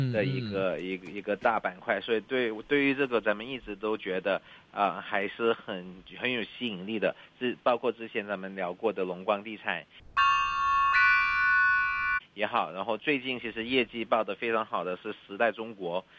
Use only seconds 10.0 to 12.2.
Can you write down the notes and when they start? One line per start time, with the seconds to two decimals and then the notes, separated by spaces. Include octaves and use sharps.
10.17 C#6 D6 F6 G6 A6 F7
10.93 C#6 F#6 A6 B6 D7